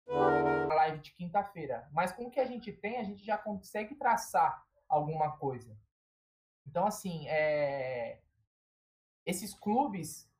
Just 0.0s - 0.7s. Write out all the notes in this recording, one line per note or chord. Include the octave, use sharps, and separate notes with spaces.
E2 D3 B4
G4
A#4
A#4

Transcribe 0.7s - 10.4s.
live de quinta-feira. Mas com o que a gente tem, a gente já consegue traçar alguma coisa. Então, assim, é... esses clubes